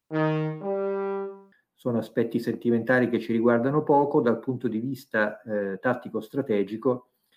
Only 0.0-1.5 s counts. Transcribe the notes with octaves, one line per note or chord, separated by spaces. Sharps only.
D#3
G3